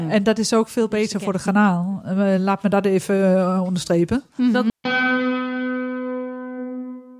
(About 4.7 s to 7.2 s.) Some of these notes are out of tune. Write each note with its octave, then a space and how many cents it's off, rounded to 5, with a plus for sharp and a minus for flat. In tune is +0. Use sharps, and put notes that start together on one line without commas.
B3 +40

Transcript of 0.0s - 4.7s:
En dat is ook veel beter voor de garnaal. Eh, laat me dat even eh, onderstrepen. Mhm.